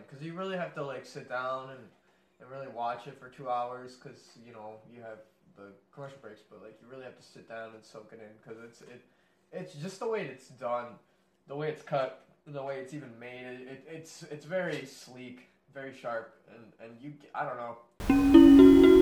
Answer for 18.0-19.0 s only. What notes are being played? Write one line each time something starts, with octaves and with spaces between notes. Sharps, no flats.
C#4
E4
F#4
F#4